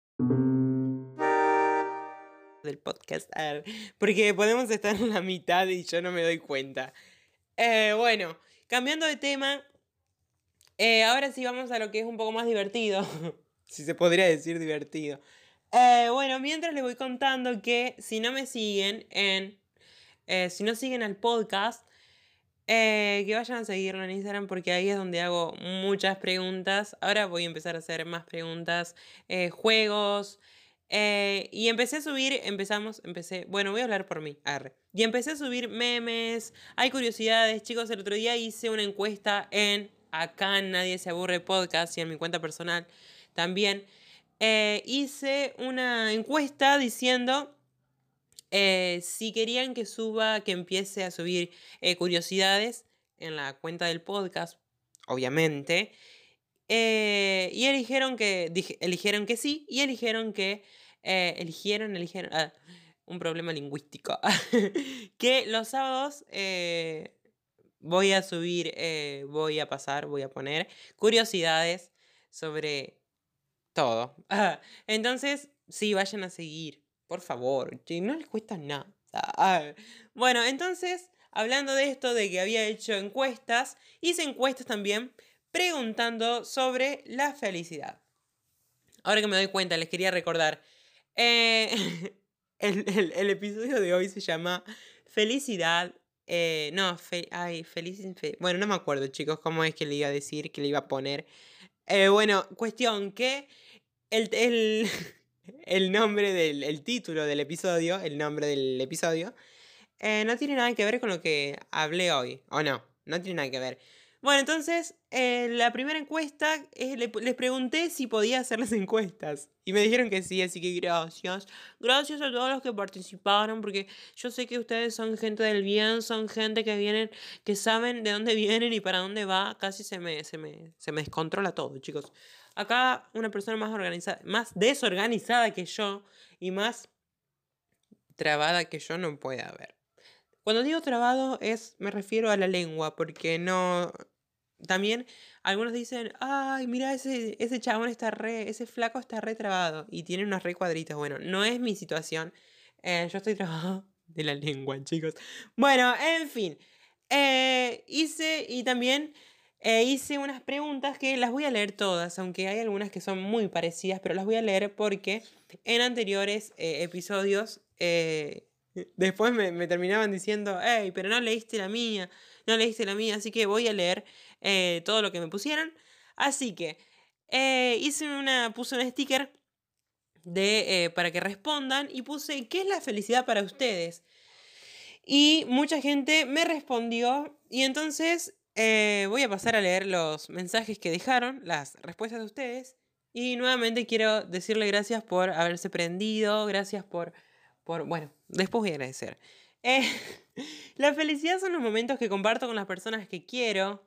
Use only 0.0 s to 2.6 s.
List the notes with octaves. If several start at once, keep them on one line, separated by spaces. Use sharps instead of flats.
B2
C3
D#4 G4 A#4 D5